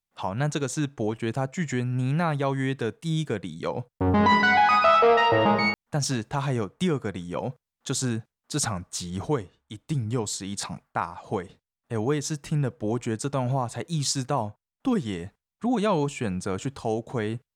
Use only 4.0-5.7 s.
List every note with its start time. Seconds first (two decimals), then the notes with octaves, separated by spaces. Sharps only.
4.01 F#2
4.14 G#3
4.26 B5
4.43 F#5
4.57 G#5
4.69 D#6
4.84 E5
5.02 A#3
5.17 A#5
5.32 A2
5.45 G#3
5.59 C#7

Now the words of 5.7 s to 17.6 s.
但是他还有第二个理由，就是这场集会一定又是一场大会。哎，我也是听了伯爵这段话才意识到，对耶，如果要我选择去偷窥。